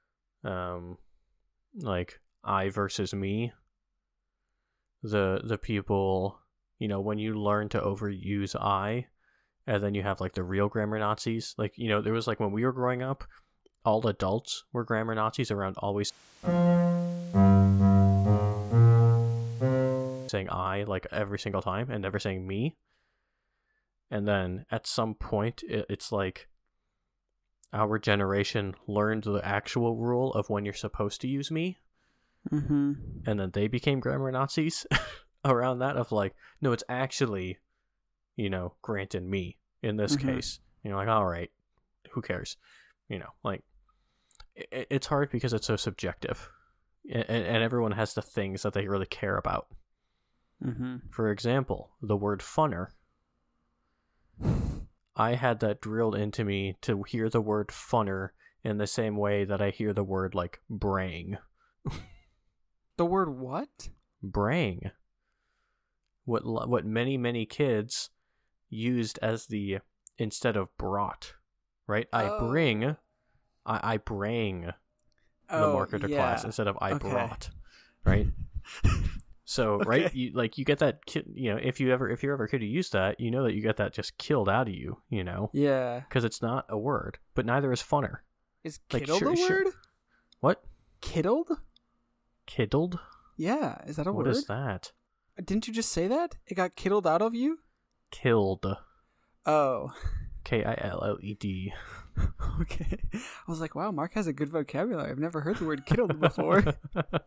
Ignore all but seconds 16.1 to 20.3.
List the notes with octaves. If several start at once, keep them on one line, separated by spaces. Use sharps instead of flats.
F3
G2
G2
G#2
A#2
C3